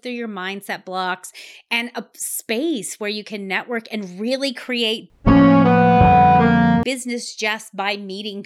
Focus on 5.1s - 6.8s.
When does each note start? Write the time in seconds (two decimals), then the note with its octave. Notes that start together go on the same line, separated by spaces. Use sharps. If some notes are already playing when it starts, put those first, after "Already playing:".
5.26 A2 F3 A#3 C#4
5.64 B3
6.00 F2 D3 G3
6.38 A#3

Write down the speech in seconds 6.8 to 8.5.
business just by meeting